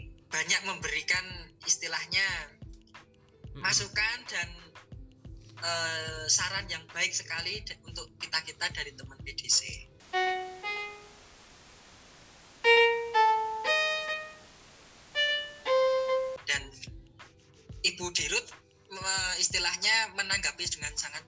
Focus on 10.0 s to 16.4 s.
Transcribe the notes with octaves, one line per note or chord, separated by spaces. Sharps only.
F#4
G#4
A#4
A4
D#5
D5
C5